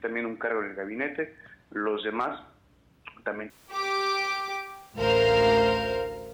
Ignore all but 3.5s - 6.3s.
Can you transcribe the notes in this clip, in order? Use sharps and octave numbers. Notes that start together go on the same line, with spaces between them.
G4 D6
A1 D2 A#4 C5 F5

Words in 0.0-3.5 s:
también un cargo en el gabinete. Los demás también